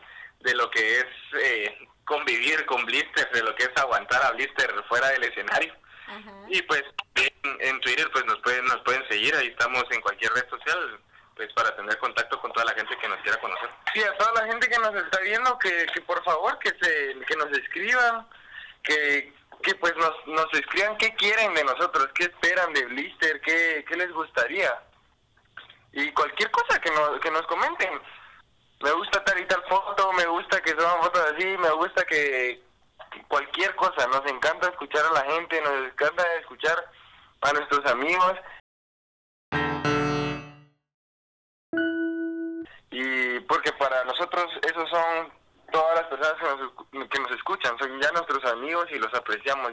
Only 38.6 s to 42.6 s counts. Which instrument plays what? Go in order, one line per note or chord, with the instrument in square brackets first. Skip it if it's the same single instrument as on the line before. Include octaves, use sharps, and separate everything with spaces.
[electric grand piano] E2 D3 G6 A#6
B1 D3
[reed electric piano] E4 F#6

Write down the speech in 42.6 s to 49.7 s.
y porque para nosotros esos son todas las personas que nos, que nos escuchan, son ya nuestros amigos y los apreciamos